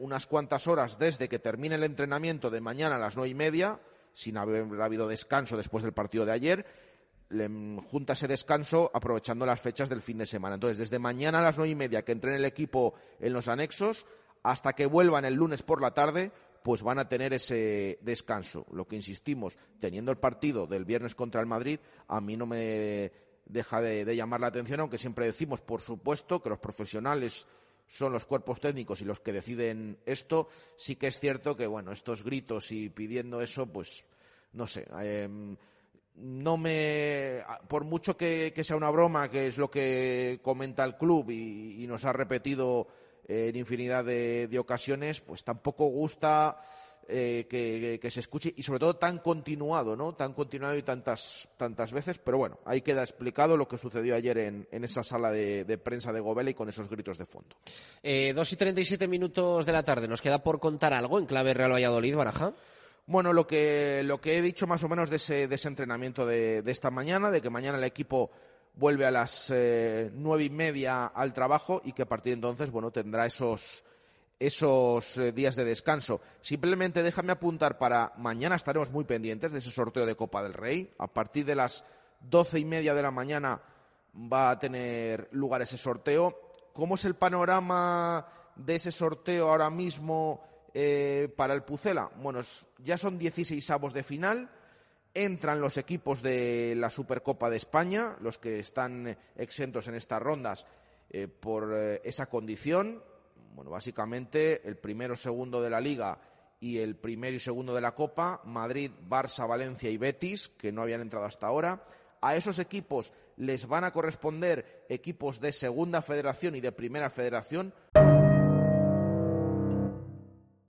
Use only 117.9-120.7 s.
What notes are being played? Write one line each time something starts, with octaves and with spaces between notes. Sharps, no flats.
C2 G2 D3 D#5